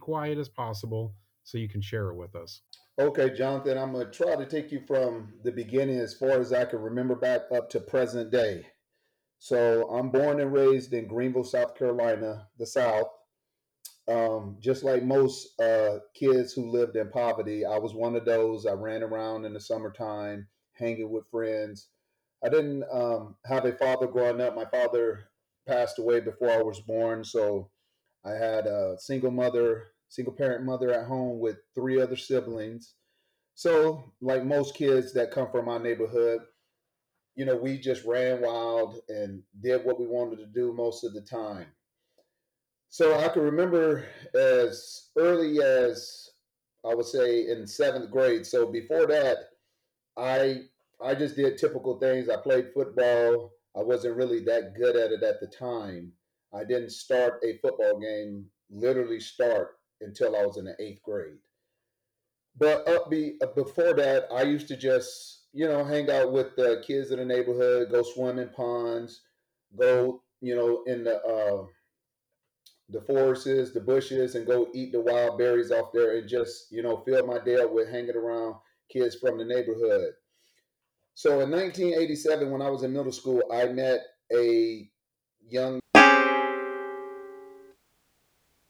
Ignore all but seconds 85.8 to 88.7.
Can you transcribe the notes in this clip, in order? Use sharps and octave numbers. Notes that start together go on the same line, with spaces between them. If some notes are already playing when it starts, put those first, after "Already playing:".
C4 C#4 G4 G#4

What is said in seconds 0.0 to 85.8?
quiet as possible so you can share it with us. Okay, Jonathan, I'm going to try to take you from the beginning as far as I can remember back up to present day. So I'm born and raised in Greenville, South Carolina, the South. Um, just like most uh, kids who lived in poverty, I was one of those. I ran around in the summertime, hanging with friends. I didn't um, have a father growing up. My father passed away before I was born. So I had a single mother, single parent mother at home with three other siblings. So, like most kids that come from my neighborhood, you know, we just ran wild and did what we wanted to do most of the time. So I can remember as early as I would say in seventh grade. So before that, I I just did typical things. I played football. I wasn't really that good at it at the time. I didn't start a football game, literally start until I was in the eighth grade. But up be, uh, before that, I used to just, you know, hang out with the kids in the neighborhood, go swim in ponds, go, you know, in the uh, the forests, the bushes, and go eat the wild berries off there, and just, you know, fill my day up with hanging around kids from the neighborhood. So in 1987, when I was in middle school, I met a young